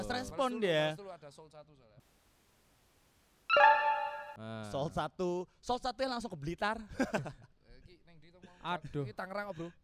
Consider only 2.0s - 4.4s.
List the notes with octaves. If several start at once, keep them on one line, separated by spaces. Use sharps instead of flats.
D5 G#5 A5 E6 F6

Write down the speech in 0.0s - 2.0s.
fast respon dia balas dulu, ada sold satu soalnya.